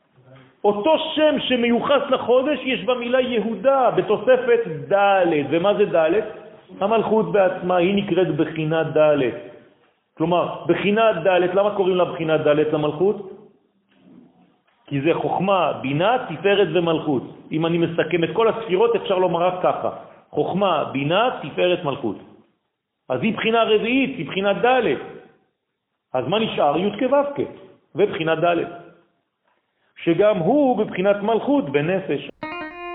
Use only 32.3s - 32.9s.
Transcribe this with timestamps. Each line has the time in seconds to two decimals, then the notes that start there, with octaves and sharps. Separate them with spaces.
32.43 D#4
32.52 F4
32.61 D#4
32.71 F4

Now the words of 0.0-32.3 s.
אותו שם שמיוחס לחודש יש במילה יהודה, בתוספת ד', ומה זה ד'? המלכות בעצמה, היא נקראת בחינה ד'. כלומר, בחינה ד', למה קוראים לה בחינה ד' למלכות? כי זה חוכמה, בינה, תפארת ומלכות. אם אני מסכם את כל הספירות, אפשר לומר רק ככה. חוכמה, בינה, תפארת, מלכות. אז היא בחינה רביעית, היא בחינה ד'. אז מה נשאר? י' כו' כ', ובחינה ד'. שגם הוא בבחינת מלכות בנפש.